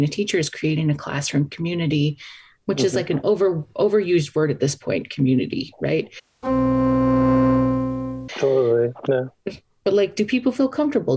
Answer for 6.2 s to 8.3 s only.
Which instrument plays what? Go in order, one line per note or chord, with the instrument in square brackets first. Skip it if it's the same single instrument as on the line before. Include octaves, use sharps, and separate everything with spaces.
[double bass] B1 C4